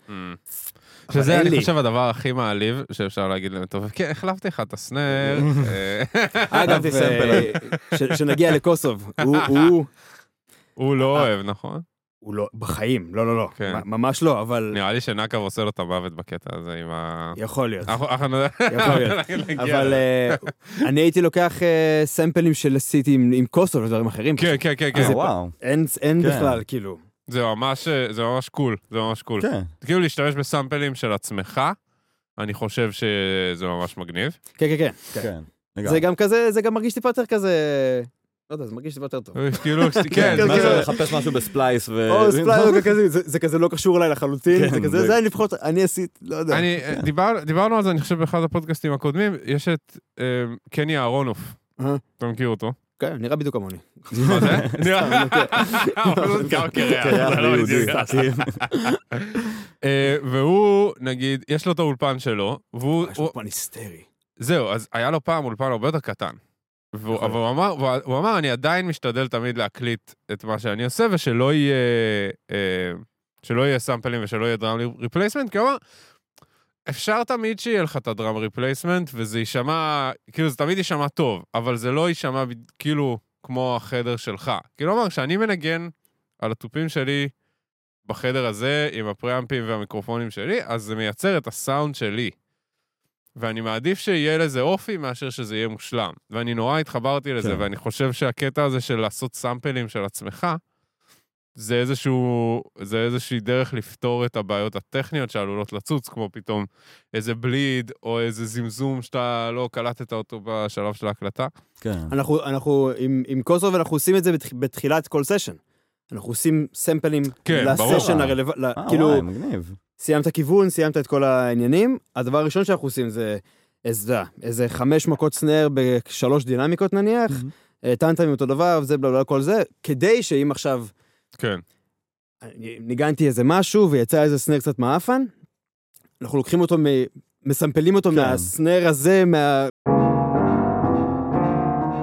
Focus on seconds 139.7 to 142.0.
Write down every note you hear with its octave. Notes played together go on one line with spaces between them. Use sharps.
D#2 C#3 E3 G#3
G1 G2 D3 G3 A#3
F2 C3 E3
D#2 D3 F3
D#3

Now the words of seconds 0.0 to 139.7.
Mm. שזה אני. חושב הדבר הכי מעליב שאפשר להגיד להם, טוב, כן, החלפתי לך את ה snare. אה, אגב. אה, שנגיע לקוסוב, הוא... הוא לא אוהב, נכון? הוא לא, בחיים, לא, לא, לא, כן. ממש לא, אבל נראה לי שנקב עושה לו את המוות בקטע הזה עם ה... יכול להיות. אנחנו- אנחנו יכול להיות. אבל. אה, אני הייתי לוקח אה, סמפלים של עשיתי עם- עם קוסוב ודברים אחרים. כן, כן, כן, אה, כן. וואו. אין אין כן. בכלל, כאילו. זה ממש, זה ממש קול, זה ממש קול. כן. כאילו להשתמש בסאמפלים של עצמך, אני חושב שזה ממש מגניב. כן, כן, כן, כן. זה. גם כזה, זה גם מרגיש טיפה יותר כזה, לא יודע, זה מרגיש טיפה יותר טוב. כאילו, כן, כן, זה מה כן. זה לחפש משהו ב Splice ו... או ספלייר כזה, זה- זה כזה לא קשור אליי לחלוטין, כן, זה כזה, זה- לפחות, אני עשית, לא יודע. אני, דיבר- דיברנו על זה, אני חושב, באחד הפודקאסטים הקודמים, יש את אה, קני אהרונוף. אה. אתה מכיר אותו? כן, נראה בדיוק כמוני. מה זה? נראה- גם קרח. אה, והוא, נגיד, יש לו את האולפן שלו, והוא... יש לו פן היסטרי. זהו, אז היה לו פעם אולפן הרבה יותר קטן. והוא, יכול אבל הוא אמר, הוא אמר, אני עדיין משתדל תמיד להקליט את מה שאני עושה, ושלא יהיה, אה, שלא יהיה סאמפלים ושלא יהיה drum replacement, כי הוא אמר, אפשר תמיד שיהיה לך את ה drum replacement, וזה יישמע, כאילו זה תמיד יישמע טוב, אבל זה לא יישמע כאילו כמו החדר שלך. כאילו אמר, כשאני מנגן על התופים שלי בחדר הזה, עם הפריאמפים והמיקרופונים שלי, אז זה מייצר את הסאונד שלי. ואני מעדיף שיהיה לזה אופי מאשר שזה יהיה מושלם. ואני נורא התחברתי לזה, כן. ואני חושב שהקטע הזה של לעשות סאמפלים של עצמך, זה איזשהו, זה איזושהי דרך לפתור את הבעיות הטכניות שעלולות לצוץ, כמו פתאום איזה בליד, או איזה זמזום שאתה לא קלטת אותו בשלב של ההקלטה. כן. אנחנו, אנחנו, עם, עם קוסוב אנחנו עושים את זה בתח, בתחילת כל סשן. אנחנו עושים סמפלים כן. לסשן הרלוונטי, אה, כאילו, וואי, מגניב. סיימת כיוון, סיימת את כל העניינים, הדבר הראשון שאנחנו עושים זה איזה, איזה חמש מכות סנר בשלוש דינמיקות נניח, אה, טנטמים אותו דבר, זה בלה בלה כל זה, כדי שאם עכשיו כן. ניגנתי איזה משהו ויצא איזה סנר קצת מעפן, אנחנו לוקחים אותו, מ... מסמפלים אותו כן. מהסנר הזה, מה...